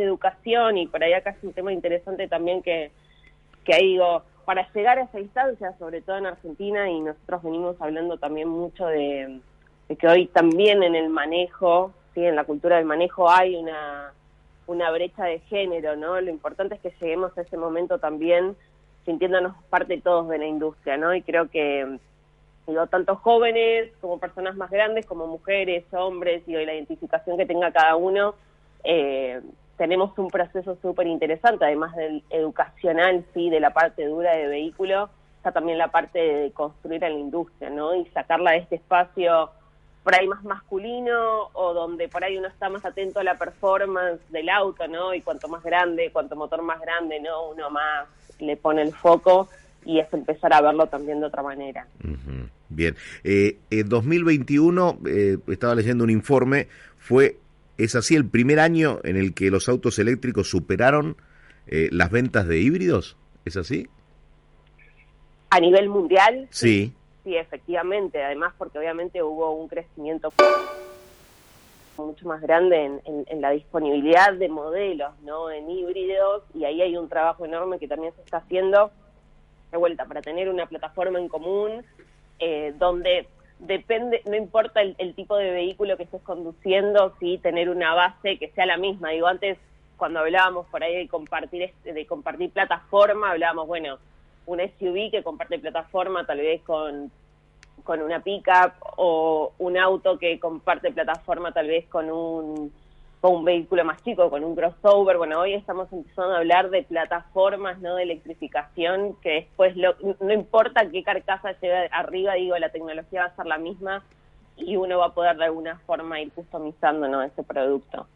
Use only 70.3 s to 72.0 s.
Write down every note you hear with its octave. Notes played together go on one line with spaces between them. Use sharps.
F#4 D5